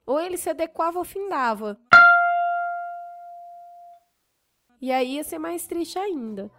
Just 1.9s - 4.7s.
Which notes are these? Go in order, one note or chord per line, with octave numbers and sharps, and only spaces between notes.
F5 F6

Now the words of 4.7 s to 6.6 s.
E aí ia ser mais triste ainda.